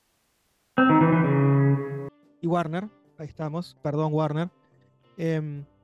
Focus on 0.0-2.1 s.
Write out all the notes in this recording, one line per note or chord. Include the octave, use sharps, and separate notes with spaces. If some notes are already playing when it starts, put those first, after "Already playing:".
C4
D#3
E3
E3
C#3